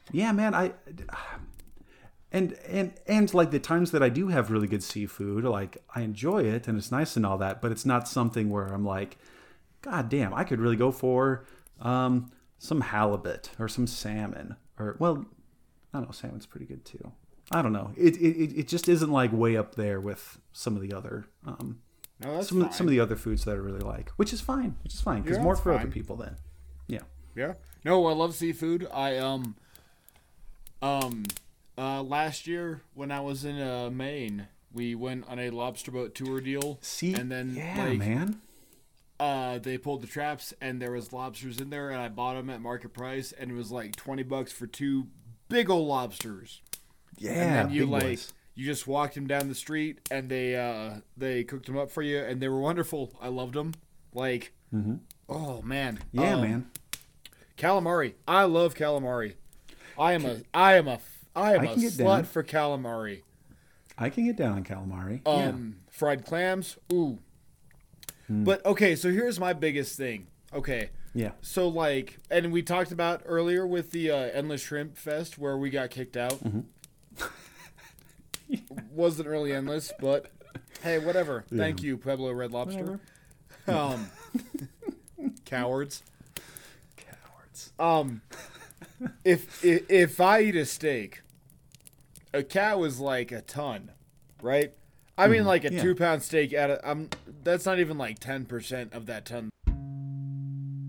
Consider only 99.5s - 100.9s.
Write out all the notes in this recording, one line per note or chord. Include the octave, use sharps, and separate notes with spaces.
C#3